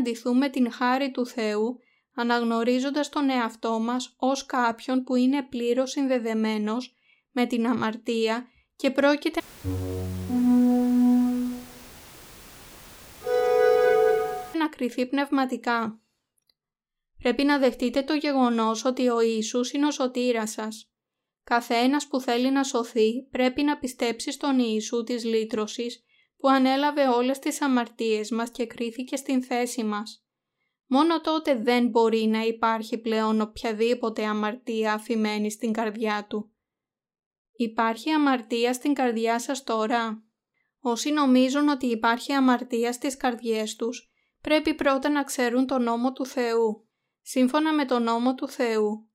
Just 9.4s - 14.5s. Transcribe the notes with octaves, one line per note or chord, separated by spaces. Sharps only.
F#2
B3
G#4 A4 B4 F#5